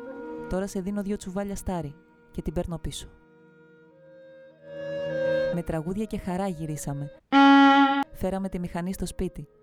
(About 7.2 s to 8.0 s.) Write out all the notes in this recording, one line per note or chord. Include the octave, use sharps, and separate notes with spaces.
C#4